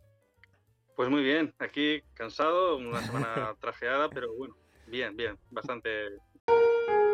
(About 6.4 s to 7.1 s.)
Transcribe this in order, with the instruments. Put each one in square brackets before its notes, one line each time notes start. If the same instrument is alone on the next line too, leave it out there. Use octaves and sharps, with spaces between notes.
[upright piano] A#4
G#4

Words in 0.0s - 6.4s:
Pues muy bien, aquí cansado, una semana trajeada, pero bueno, bien, bien, bastante